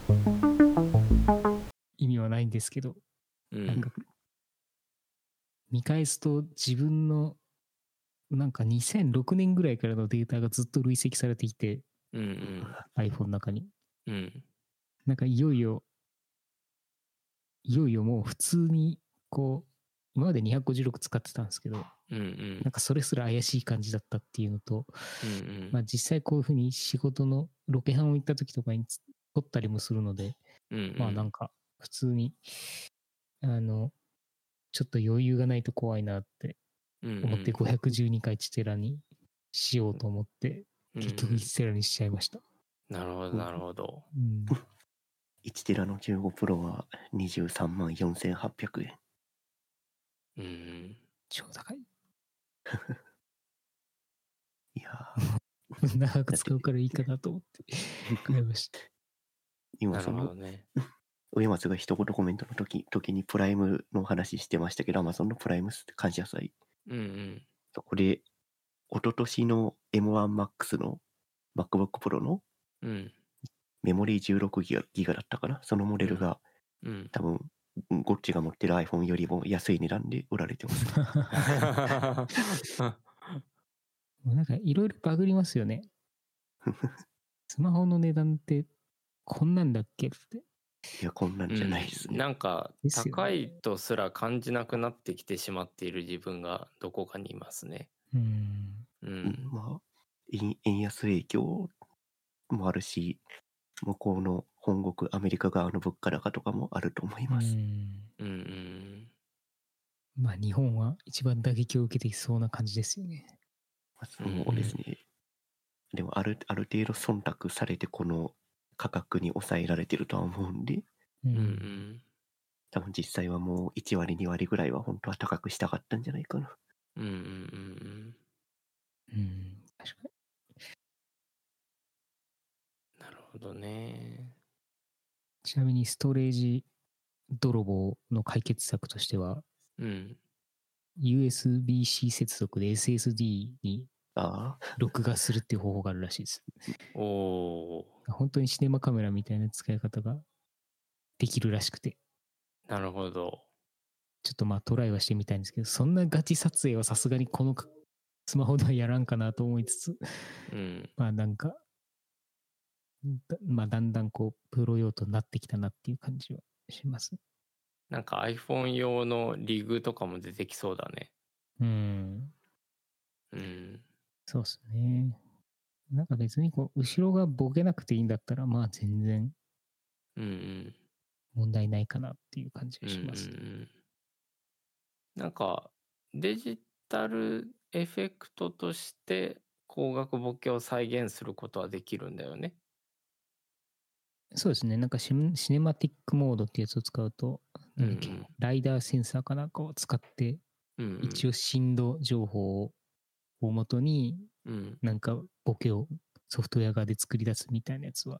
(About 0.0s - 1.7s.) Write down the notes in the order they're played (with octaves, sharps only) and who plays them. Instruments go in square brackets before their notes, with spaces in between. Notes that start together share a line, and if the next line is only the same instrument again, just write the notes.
[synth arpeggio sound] G#2
G#3
D4
D4
E3
A2
A1
G#3
G#3